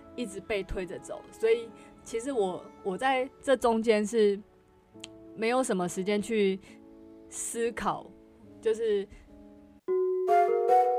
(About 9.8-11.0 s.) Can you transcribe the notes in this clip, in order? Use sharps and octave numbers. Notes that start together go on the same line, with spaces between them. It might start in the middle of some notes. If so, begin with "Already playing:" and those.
F#4
G#4 F5
A#4
B4 F#5